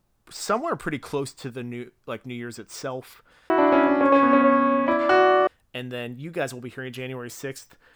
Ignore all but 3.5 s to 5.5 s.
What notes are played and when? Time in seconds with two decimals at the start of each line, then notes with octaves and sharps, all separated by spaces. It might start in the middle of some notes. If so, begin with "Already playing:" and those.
Already playing: E4 F#4
3.58 D4
3.72 C#4
3.87 D4
4.01 C#4 C#5
4.12 C#4
4.23 B3
4.33 C#4
4.44 C#5
4.87 E4 D5
5.09 F#4